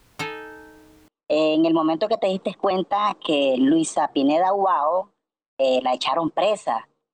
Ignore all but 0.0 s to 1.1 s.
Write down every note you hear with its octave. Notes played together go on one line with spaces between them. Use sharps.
D#4 A4 G#5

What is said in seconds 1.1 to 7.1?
en el momento que te diste cuenta que Luisa Pineda Ubao eh, la echaron presa?